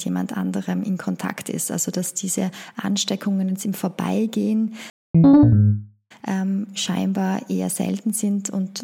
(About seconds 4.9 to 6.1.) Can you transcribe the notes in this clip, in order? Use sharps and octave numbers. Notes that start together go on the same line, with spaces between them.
E3
C#4
D4
A#2
G#2